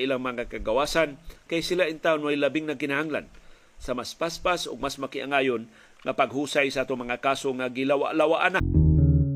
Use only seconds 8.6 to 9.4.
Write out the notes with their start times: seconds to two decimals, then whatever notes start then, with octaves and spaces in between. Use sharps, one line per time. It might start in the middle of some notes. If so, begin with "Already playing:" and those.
Already playing: F1
8.74 D#2
8.98 C#3